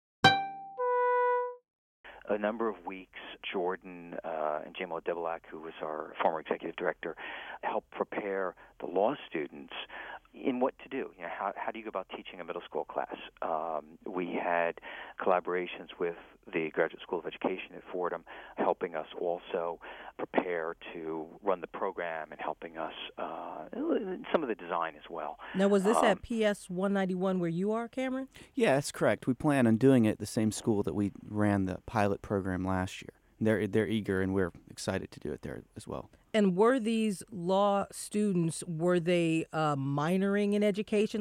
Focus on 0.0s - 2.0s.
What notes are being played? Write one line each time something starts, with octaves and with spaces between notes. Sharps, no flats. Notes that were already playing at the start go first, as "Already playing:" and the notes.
G5
B4